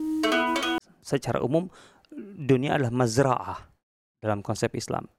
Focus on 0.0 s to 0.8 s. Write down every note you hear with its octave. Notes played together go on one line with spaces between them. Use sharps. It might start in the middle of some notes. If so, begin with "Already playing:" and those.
Already playing: D#4
A3
B3 E4
E4
C#4
B3 E4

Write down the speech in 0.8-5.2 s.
secara umum dunia adalah mazra'ah dalam konsep Islam.